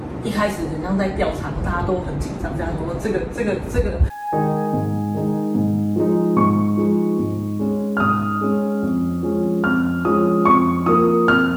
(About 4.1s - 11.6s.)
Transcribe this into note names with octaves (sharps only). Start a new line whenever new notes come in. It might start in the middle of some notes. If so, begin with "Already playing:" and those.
Already playing: G#5
D#3 G#3 D#4
G#2
D#3 G#3 D#4
G#2
F3 G#3 D#4
G#2 C#6
F3 G#3 D#4
G#2
G#3 C#4
F6
G#2 D#6
G#3 C#4
F2
F3 G#3 C#4
F2 F6
F3 G#3 C#4 D#6
F2 C#6
F3 A#3 D#6
F2 F6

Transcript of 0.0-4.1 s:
一开始很像在调查，大家都很紧张，这样说这个这个这个